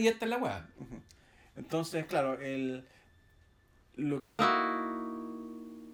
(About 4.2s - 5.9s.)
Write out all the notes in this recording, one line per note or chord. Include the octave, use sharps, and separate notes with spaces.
A#3 D#4 E4 F#4